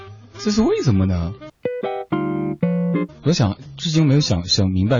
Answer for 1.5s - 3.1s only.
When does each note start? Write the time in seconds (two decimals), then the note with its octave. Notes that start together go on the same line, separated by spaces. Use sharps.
1.65 B4
1.83 G4 B4 D#5 E5 F#5 G5
2.12 D2 G3 D#4 F4 F5 C6
2.63 F3 B4 C#5
2.94 F3 F#3 D4 G#4 C5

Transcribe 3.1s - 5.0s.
我想至今没有想想明白。